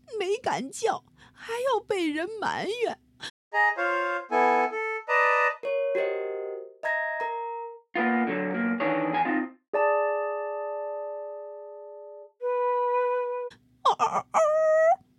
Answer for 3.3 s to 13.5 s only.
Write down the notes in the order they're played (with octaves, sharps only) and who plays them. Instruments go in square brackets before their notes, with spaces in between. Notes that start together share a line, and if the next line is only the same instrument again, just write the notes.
[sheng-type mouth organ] G#4 D#5 A#5
F4 C5 C#5 F5
B3 E4 A4 G#5
A4
B4 D5 D#5 A5 A#5
[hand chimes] A#4 C#5
F#4 G4 A#4 C5 D#5
D#5 E5 A#5 G#6 A#6
A#4 A#5
[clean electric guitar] A#3 B3 F4
D3 F#3
B1 A#3
D#3 E3 D4 G#4 C#5
E2 G#4 G#5
C4 D#4 F4
[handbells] G#4 D5 A5
[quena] B4